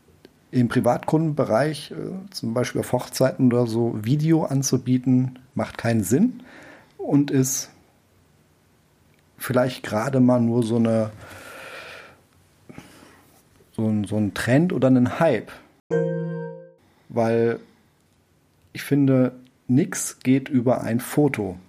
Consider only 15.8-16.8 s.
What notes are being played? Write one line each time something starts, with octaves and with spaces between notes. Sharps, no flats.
E3 F4 A#4 C5 A#5 G6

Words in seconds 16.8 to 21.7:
weil ich finde, nichts geht über ein Foto.